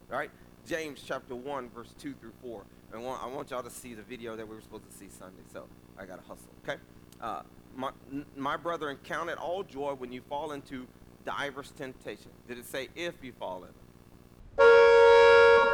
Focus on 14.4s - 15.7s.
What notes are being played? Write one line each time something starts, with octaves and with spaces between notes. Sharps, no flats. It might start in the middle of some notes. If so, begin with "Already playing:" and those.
A#4 C#5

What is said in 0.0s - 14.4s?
Right? James chapter 1, verse 2 through 4. I want, I want y'all to see the video that we were supposed to see Sunday, so I got to hustle, okay? Uh, my, my brethren, count it all joy when you fall into diverse temptation. Did it say if you fall in?